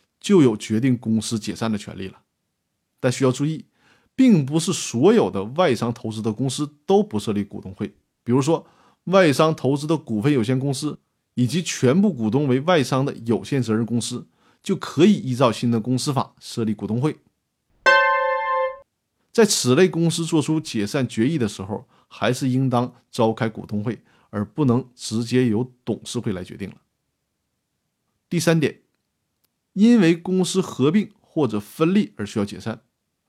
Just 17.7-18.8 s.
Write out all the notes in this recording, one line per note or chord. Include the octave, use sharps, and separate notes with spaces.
C5 C#5 A5 C6